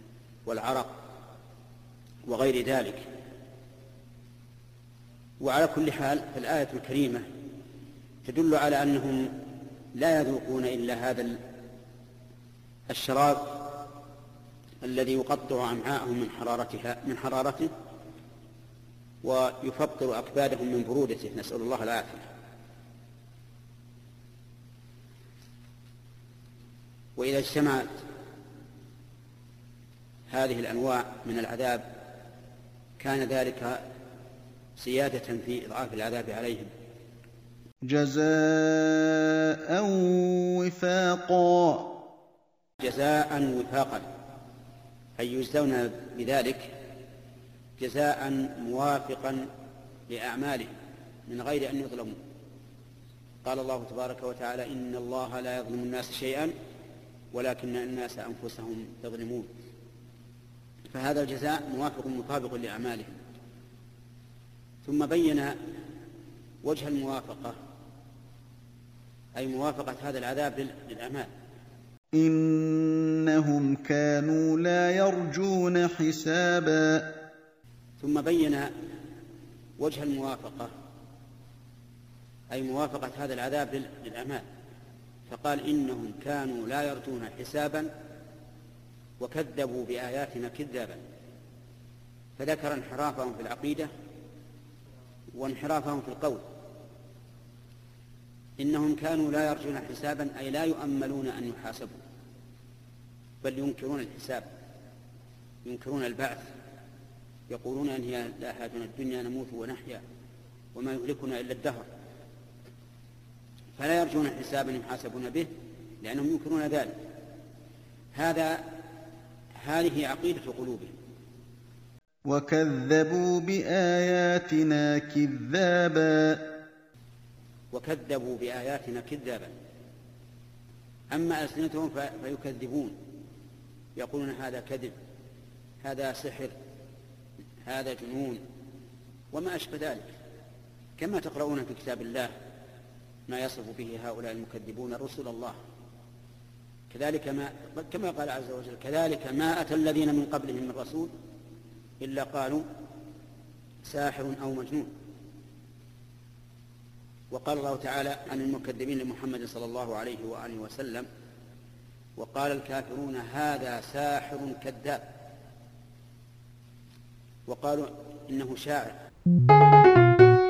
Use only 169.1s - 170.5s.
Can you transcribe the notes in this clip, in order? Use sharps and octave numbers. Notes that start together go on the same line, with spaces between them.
F3
B2
D3 G#4
G#4
G#4
F#4
B2 F4
A#2 F#4